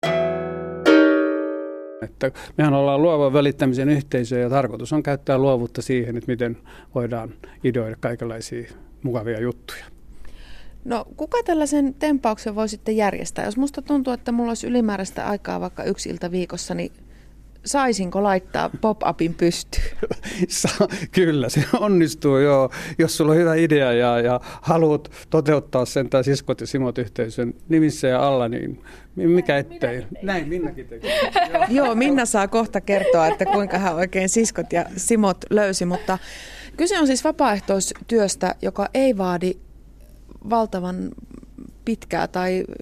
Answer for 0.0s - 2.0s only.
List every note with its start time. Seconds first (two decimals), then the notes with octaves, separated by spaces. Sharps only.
0.03 E2 F#3 E5
0.86 D#4 G4 A4 A#4 C#5 D#5